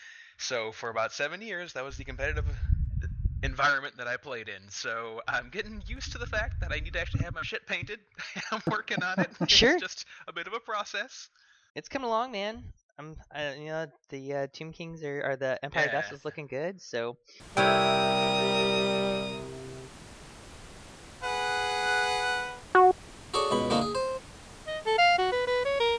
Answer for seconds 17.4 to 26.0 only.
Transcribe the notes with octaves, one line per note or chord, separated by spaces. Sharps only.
C3 G3 E4 A#4 C#5 G5 D#6
G#4 B4 F#5
F#4
F#4 G#4 A4 C#5 D5 C#6
C#2 B2 B5 C#6
D3 E3 A#3 D#4 F#4
G#4
C5
D#5
A4
F5
F#4
B4
B4
C#5
A#4